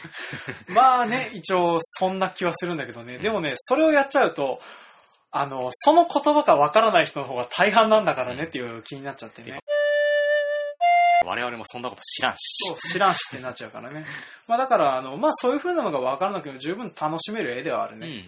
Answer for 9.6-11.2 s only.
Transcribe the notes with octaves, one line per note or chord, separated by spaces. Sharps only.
D5
F5